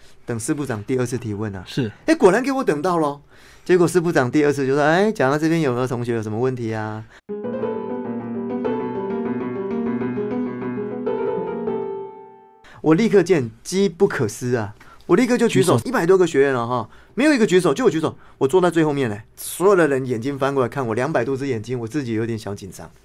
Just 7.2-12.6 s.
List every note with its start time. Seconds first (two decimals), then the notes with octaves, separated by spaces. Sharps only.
7.29 G#3
7.44 A#2 B4
7.53 C5
7.59 A#2 A4 B4
7.74 G3
7.89 B3
8.05 A#2
8.20 A#2
8.35 G3
8.50 B3
8.65 B2 A4 B4
8.80 B2
8.95 G3
9.10 A#3
9.25 B2
9.40 B2
9.55 G3
9.71 A#3
9.86 B2
10.01 B2
10.16 G#3
10.31 B3
10.46 B2
10.62 B2
10.76 G#3
10.91 B3
11.06 C3 A4 B4
11.18 A#4
11.22 C3
11.27 A4 B4
11.37 F3
11.47 G#4 A#4
11.52 A#3
11.67 C3 G4 A4